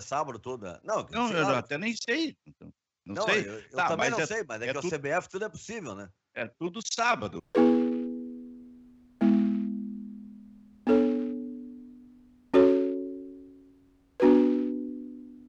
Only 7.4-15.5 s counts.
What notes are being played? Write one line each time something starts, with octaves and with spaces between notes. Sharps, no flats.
B3 E4 G#4 B4
G#3 B3 E4
B3 D4 A4 C#5
C#4 F#4 A4 C#5
B3 D4 F#4 B4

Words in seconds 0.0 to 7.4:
é sábado toda. Não, não eu até nem sei. Não, não sei. Eu, eu tá, também não é, sei, mas é, é que tudo... o CBF tudo é possível, né? É tudo sábado.